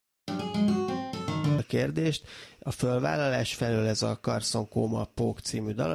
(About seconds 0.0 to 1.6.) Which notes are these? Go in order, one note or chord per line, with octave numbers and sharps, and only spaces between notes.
G2
G#4
G#3
F#4
C4
A4
D#3
D3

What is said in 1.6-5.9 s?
a kérdést. A fölvállalás felől ez a Carson Kóma Pók című dala